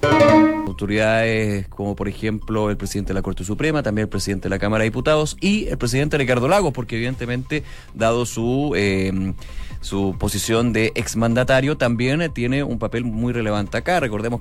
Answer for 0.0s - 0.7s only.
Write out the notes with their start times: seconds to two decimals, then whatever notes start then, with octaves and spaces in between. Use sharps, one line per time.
0.03 D3
0.11 D#4
0.20 D4
0.28 D#4